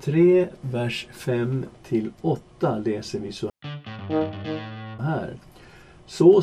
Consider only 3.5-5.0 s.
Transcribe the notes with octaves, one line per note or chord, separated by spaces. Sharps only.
D3
A2
G2
A2 D#3
G2
G2
A2 D#3